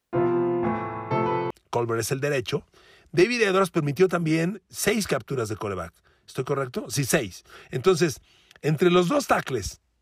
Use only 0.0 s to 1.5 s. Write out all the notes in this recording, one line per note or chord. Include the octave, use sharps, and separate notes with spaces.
C3 F3 B3 F4
A2 E3 A3
C3 F3 A3 A4
B4